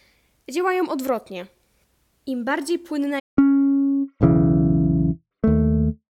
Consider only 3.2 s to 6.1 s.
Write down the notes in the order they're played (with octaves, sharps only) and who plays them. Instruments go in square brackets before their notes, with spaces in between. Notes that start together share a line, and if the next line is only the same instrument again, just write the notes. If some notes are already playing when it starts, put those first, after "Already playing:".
[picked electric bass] C#4
E1 B1 C#3 E3
D#2 A3